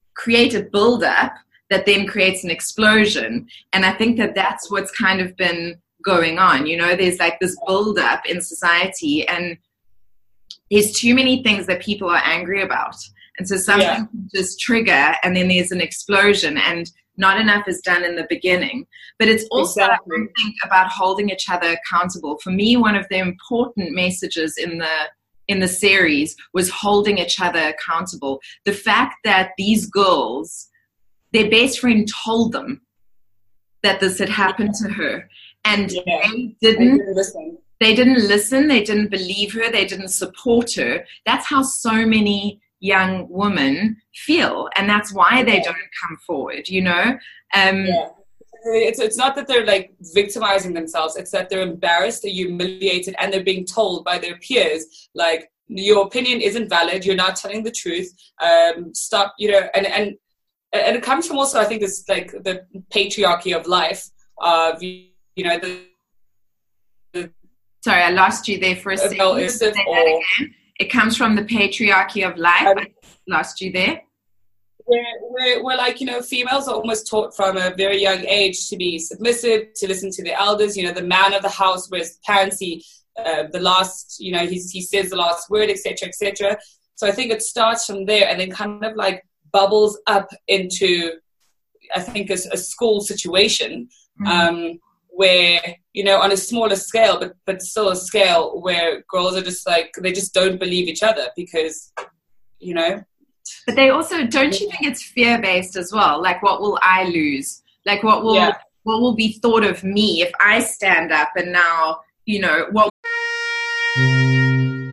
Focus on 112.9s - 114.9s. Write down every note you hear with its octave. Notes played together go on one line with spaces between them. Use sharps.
A#4
C3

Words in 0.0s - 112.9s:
create a buildup that then creates an explosion. And I think that that's what's kind of been going on. You know, there's like this build up in society, and there's too many things that people are angry about. And so something yeah. just trigger, and then there's an explosion, and not enough is done in the beginning. But it's also, exactly. I think, about holding each other accountable. For me, one of the important messages in the in the series was holding each other accountable. The fact that these girls, their best friend told them that this had happened to her, and yeah. they didn't, didn't listen. They didn't listen. They didn't believe her. They didn't support her. That's how so many young women feel, and that's why they don't come forward. You know. Um, yeah. It's, it's not that they're like victimizing themselves it's that they're embarrassed they're humiliated and they're being told by their peers like your opinion isn't valid you're not telling the truth um, stop you know and and and it comes from also i think this like the patriarchy of life of you know the, the sorry i lost you there for a second or, it comes from the patriarchy of life. Um, I lost you there. We're, we're, we're, like, you know, females are almost taught from a very young age to be submissive, to listen to the elders, you know, the man of the house, whereas parents, he, uh, the last, you know, he, he says the last word, etc., etc. So I think it starts from there and then kind of like bubbles up into, I think, a, a school situation. Mm-hmm. Um, where you know on a smaller scale but but still a scale where girls are just like they just don't believe each other because you know but they also don't you think it's fear based as well like what will i lose like what will yeah. what will be thought of me if i stand up and now you know what